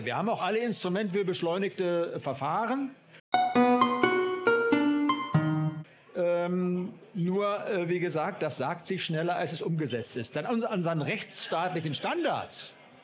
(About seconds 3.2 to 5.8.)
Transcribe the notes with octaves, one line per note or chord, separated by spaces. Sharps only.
F#5
B3
C6
F#4
A#4
D4
C6
D#3